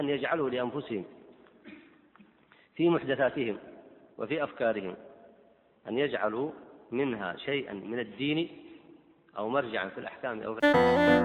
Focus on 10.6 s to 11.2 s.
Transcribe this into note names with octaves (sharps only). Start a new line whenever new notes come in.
D4
F2 B3
D4
F3 B3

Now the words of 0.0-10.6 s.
أن يجعلوا لأنفسهم في محدثاتهم وفي أفكارهم أن يجعلوا منها شيئا من الدين أو مرجعا في الأحكام أو في